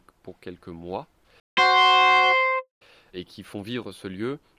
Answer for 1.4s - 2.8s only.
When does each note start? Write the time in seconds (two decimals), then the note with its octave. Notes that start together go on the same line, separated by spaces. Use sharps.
1.58 F#4 C5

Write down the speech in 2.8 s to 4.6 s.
et qui font vivre ce lieu